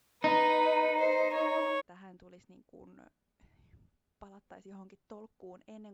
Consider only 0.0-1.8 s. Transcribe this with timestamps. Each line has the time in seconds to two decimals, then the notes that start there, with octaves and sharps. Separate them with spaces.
0.23 D#4 B4
0.98 C5
1.35 C#5